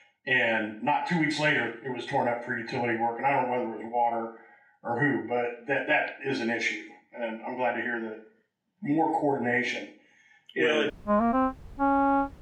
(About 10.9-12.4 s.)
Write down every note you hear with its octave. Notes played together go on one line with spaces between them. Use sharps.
G#3
A#3
C4
C#4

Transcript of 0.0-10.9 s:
And not two weeks later, it was torn up for utility work. And I don't know whether it was water or who, but that, that is an issue. And I'm glad to hear that more coordination. Well,